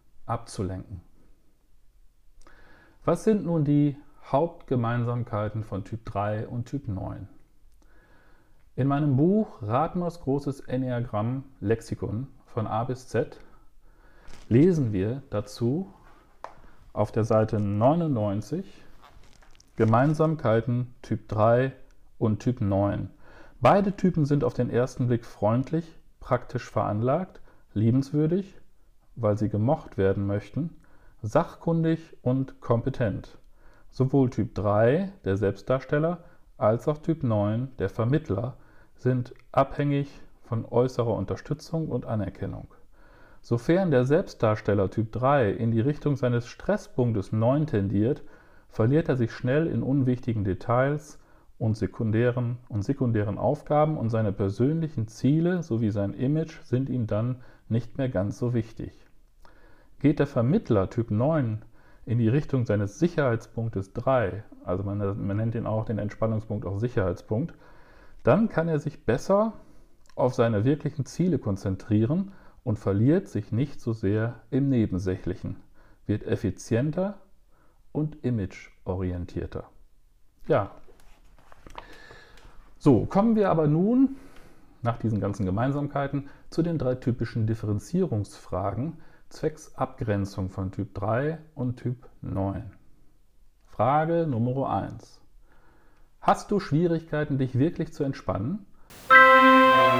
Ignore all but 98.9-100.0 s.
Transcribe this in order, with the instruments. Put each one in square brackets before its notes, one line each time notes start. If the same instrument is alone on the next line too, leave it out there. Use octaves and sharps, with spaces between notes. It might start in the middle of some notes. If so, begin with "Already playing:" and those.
[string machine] C4 [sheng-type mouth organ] C5 [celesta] E6 G6 B6
[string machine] B2 E5